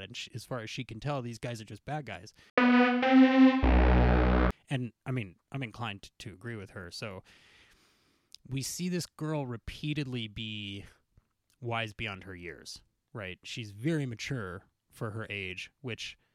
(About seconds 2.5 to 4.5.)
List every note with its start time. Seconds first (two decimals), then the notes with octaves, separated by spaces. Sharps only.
2.57 B3
3.02 C4
3.63 B1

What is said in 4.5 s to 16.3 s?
And I mean, I'm inclined to, to agree with her. So we see this girl repeatedly be wise beyond her years, right? She's very mature for her age, which